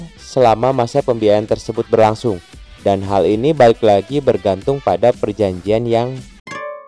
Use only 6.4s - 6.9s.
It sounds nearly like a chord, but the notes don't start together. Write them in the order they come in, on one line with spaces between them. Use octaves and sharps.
C6 C#5 D5